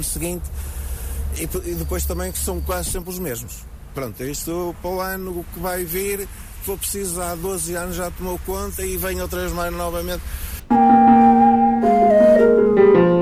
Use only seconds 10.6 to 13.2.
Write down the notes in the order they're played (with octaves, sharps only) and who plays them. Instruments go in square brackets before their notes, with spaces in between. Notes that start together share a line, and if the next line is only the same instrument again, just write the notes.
[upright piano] A#3 [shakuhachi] G#5
[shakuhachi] G5
[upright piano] A#3
A#3
[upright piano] G#3 [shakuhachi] F5
[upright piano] G#3
[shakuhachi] D#5
[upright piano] A#3
[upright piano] G#3 [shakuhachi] A#4
[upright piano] G#3
[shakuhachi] G#4
[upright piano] G3
F3